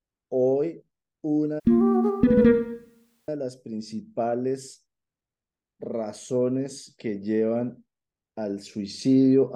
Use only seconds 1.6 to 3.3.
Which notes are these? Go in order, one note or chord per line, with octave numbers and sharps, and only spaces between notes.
A#3 F4
G4
F#4
G#4
G4
B3 B4
A#3
A3
A#3 A#4